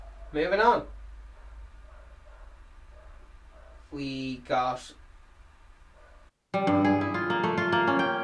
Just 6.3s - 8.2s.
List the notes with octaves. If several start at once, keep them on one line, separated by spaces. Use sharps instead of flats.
G3
G2
G#4
E4
F4
A#3
A3
F4
A#3
C#4
G5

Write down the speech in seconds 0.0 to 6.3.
moving on. We got